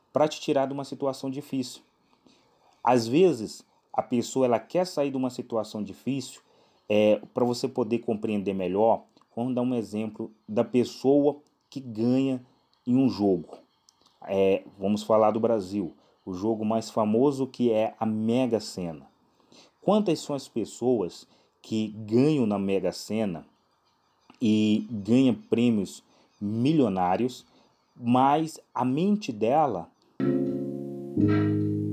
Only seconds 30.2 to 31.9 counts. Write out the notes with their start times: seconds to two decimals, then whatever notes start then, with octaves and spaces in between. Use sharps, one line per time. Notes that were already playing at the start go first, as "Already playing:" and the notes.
Already playing: C#3 G#3 C4 F4
31.16 G#2 D#3 G#3 D#4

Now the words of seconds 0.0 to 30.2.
para te tirar de uma situação difícil. Às vezes, a pessoa ela quer sair de uma situação difícil é, para você poder compreender melhor. Vamos dar um exemplo da pessoa que ganha em um jogo. É, vamos falar do Brasil, o jogo mais famoso que é a Mega Sena. Quantas são as pessoas que ganham na Mega Sena e ganham prêmios milionários, mas a mente dela